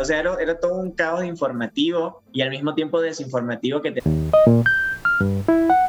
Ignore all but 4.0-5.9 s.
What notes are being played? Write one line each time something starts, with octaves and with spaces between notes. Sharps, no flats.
D#2
D#5
A#2
G6
F6
G2
E4
F#5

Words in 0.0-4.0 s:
O sea, era, era, todo un caos informativo y al mismo tiempo desinformativo que te